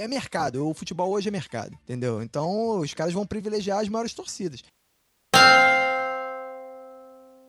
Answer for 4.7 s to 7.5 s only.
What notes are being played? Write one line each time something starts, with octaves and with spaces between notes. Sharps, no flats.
C4 F5